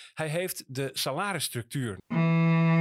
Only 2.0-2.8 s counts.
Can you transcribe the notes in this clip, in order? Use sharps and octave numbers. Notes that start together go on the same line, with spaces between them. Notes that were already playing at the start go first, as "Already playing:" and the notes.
E3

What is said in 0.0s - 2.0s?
Hij heeft de salarisstructuur